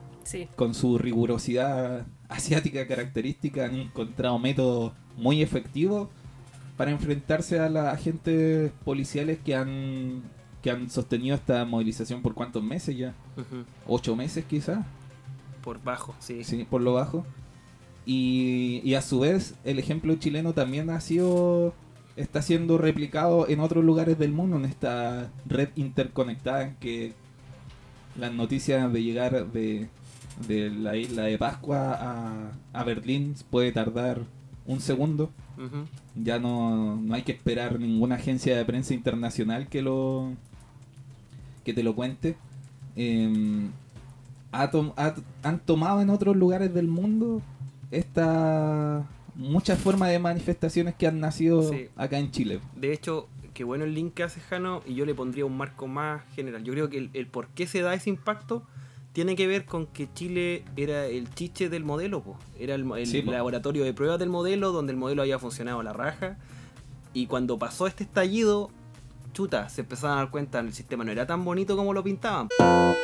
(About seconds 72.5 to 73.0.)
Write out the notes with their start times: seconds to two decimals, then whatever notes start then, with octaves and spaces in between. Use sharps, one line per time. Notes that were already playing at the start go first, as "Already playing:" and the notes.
Already playing: B4
72.59 F2